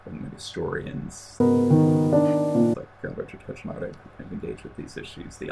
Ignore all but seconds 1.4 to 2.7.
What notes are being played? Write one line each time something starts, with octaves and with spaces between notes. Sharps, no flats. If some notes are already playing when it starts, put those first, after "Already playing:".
Already playing: G#2 B3 A#4
D#3
D4
A#2